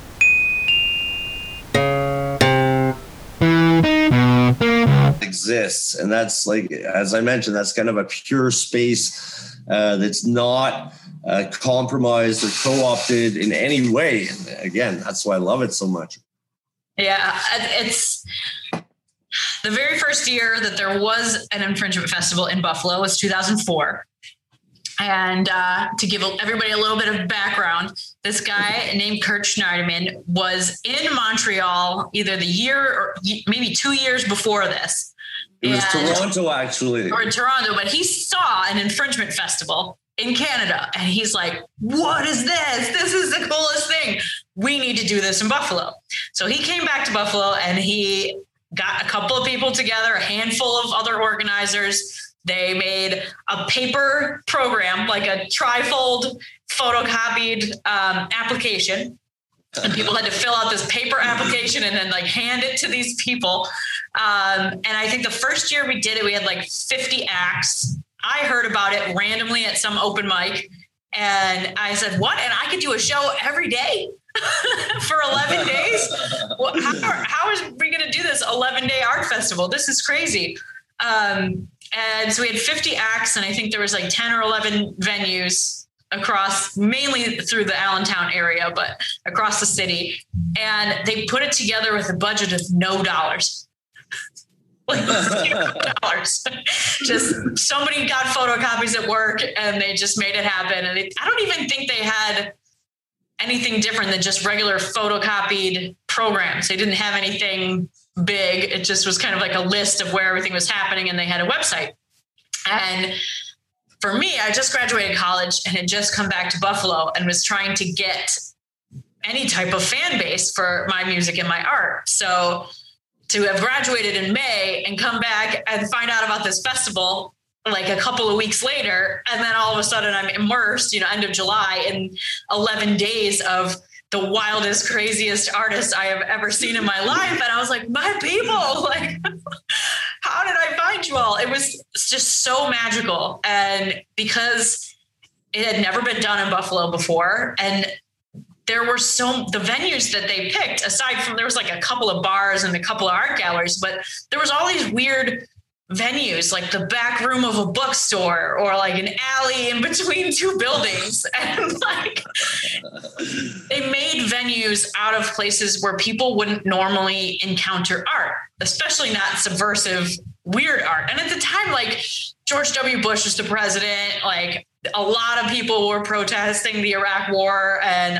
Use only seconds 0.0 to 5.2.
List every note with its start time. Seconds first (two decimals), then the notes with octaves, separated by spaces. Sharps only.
0.21 D#7
0.68 F7
1.74 C#3
2.41 C3
3.42 E3
3.84 D#4
4.12 B2
4.61 A#3
4.87 C#2